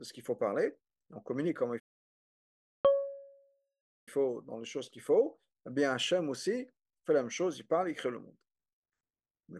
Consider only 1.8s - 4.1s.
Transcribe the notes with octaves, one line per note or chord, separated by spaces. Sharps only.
C#5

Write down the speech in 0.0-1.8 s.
ce qu'il faut parler, on communique comme il